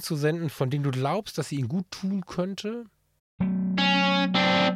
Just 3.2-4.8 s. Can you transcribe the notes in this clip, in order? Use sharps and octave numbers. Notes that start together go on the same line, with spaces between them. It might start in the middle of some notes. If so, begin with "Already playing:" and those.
F#3 A3 B3
C#4
C4 D4